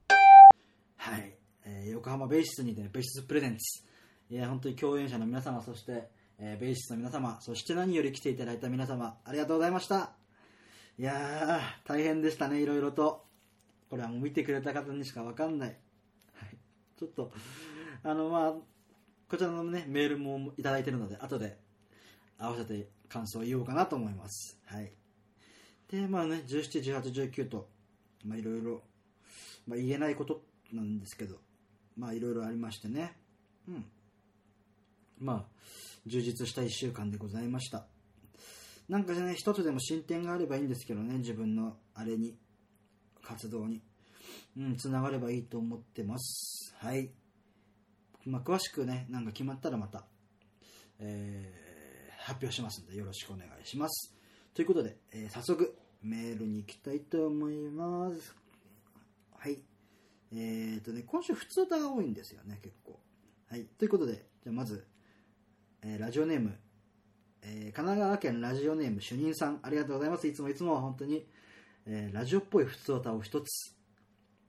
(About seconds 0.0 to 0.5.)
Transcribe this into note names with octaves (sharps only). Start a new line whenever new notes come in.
G5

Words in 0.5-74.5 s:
はい。えー横浜ベーシスにて、ベーシスプレゼンツ。いや、本当に共演者の皆様、そして、えーベーシスの皆様、そして何より来ていただいた皆様、ありがとうございました。いやー、大変でしたね、いろいろと。これはもう見てくれた方にしかわかんない。はい。ちょっと、あの、まあ、こちらのね、メールもいただいてるので、後で合わせて感想を言おうかなと思います。はい。で、まあね、17、18、19と、まあいろいろ、まあ言えないことなんですけど、まあいろいろありましてね。うん。まあ、充実した一週間でございました。なんかね、一つでも進展があればいいんですけどね、自分のあれに、活動に。うん、つながればいいと思ってます。はい。まあ、詳しくね、なんか決まったらまた、えー発表しますのでよろしくお願いします。ということで、えー早速メールに行きたいと思います。はい。えーとね、今週普通歌が多いんですよね、結構。はい。ということで、じゃあまず、えーラジオネーム、えー神奈川県ラジオネーム主任さん、ありがとうございます。いつもいつも本当に、えーラジオっぽい普通歌を一つ。